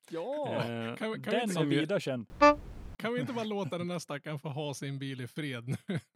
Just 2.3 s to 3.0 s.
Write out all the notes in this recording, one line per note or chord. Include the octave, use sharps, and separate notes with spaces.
D4